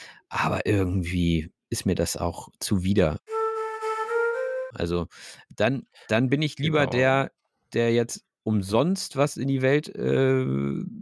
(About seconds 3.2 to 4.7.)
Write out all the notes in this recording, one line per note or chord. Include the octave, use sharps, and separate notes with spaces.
A4
A4
A4
A#4
C5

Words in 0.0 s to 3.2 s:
aber irgendwie ist mir das auch zuwider.